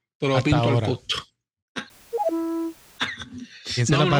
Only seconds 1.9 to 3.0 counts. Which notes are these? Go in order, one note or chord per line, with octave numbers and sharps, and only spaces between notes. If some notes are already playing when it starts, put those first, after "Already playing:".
A#4
G#5
E5
E4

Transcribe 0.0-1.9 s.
Te lo Hasta pinto ahora. al costo.